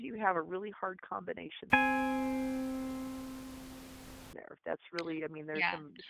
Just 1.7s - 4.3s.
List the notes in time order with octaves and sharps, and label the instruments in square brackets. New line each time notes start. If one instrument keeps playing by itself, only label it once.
[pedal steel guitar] C4 G#5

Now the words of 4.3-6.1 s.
there that's really i mean there's Yeah. some